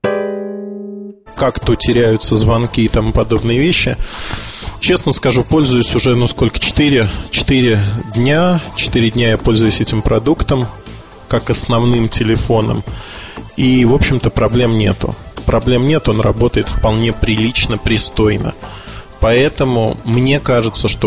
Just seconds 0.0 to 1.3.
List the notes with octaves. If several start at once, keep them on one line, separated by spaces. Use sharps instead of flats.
G#3 G4 B4 D5